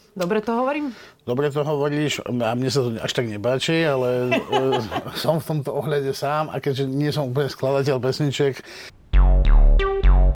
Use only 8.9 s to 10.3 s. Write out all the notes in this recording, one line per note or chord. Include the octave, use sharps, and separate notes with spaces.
F#1
D1
G4
F#1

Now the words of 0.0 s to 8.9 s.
Dobre to hovorím? Dobre to hovoríš, a mne sa to až tak nebáči, ale e, som v tomto ohľade sám a keďže nie som úplne skladateľ pesniček,